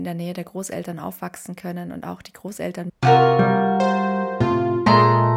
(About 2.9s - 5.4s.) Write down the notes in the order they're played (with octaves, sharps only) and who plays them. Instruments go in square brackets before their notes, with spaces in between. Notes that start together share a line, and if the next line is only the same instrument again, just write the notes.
[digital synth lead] C3 [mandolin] F4 F#4 A#4
[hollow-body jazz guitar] G3
[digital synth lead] C5
[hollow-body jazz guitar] A2 C3 [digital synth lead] F4
[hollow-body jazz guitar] A#2 [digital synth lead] G#3 [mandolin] A3 A#5 C6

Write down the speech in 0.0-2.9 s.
der Nähe der Großeltern aufwachsen können und auch die Großeltern